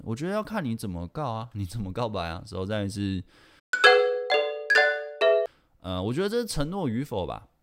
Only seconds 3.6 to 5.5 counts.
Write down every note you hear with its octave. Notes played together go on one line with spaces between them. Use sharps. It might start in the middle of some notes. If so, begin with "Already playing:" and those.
F#6
G#4 B4 F#5 E6 G#6
A4 D5 F#5
G#6
A4 D5 F#5 F#6 A6
G#4 B4 E5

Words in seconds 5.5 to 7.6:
呃，我觉得这是承诺与否吧。